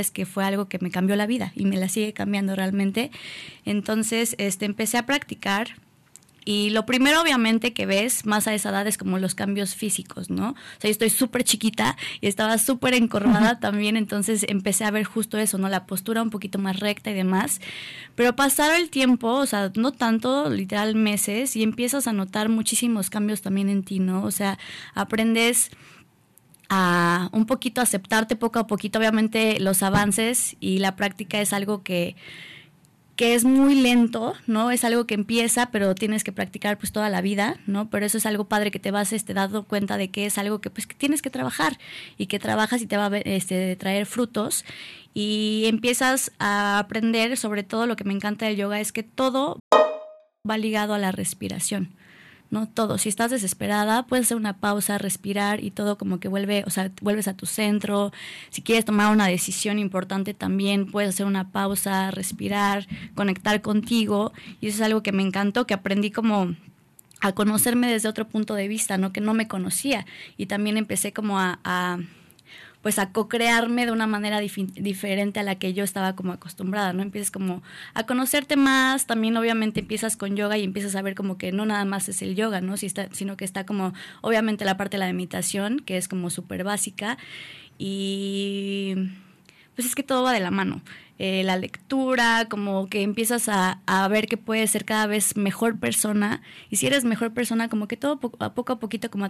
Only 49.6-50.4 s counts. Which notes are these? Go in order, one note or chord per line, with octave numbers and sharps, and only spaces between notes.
D#5